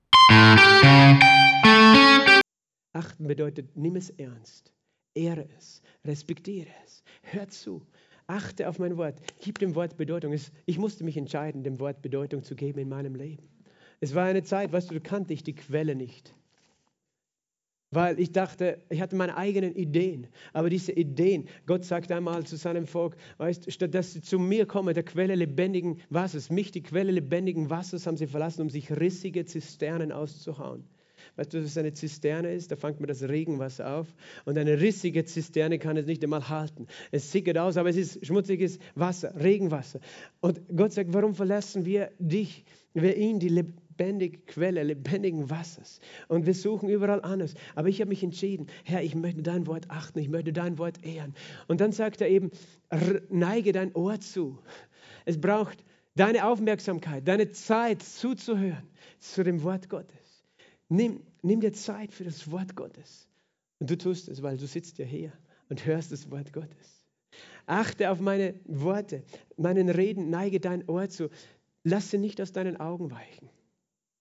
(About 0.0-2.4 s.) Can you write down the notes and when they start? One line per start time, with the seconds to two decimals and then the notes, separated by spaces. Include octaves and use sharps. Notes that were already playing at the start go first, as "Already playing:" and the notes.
0.14 C6
0.30 A2
0.58 G4
0.83 C#3
1.22 G5
1.65 A3
1.94 C#4
2.27 G4